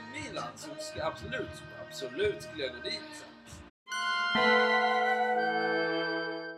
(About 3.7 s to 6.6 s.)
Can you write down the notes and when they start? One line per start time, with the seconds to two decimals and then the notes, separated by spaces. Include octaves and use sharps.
3.92 F5 C6 F#6
4.35 A3 B4 F#5 B6
5.37 E3 A4 G6